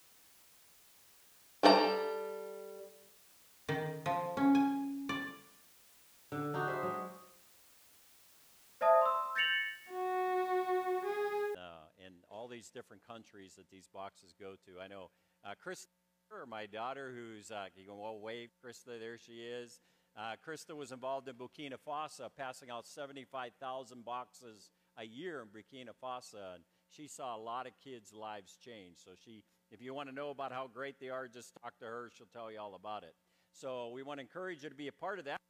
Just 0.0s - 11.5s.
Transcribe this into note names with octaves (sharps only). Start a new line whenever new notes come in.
G3 A4 B4 A#5
D#3
F3
C#4
G#5
D5
D3
D4 D#4 F#4
G#4 C5 E5
F#3 G#3
C5 D5 E5 A5 D#6
C6 E6
G6 A6 A#6 C#7 F7 F#7
F#4
G#4